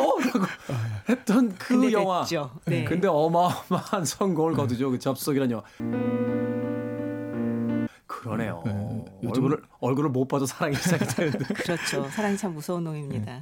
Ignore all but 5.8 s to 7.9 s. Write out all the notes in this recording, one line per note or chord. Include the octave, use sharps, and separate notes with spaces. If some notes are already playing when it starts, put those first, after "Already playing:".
Already playing: A#2 D4
B3
D4
D4
D4
A#2
D4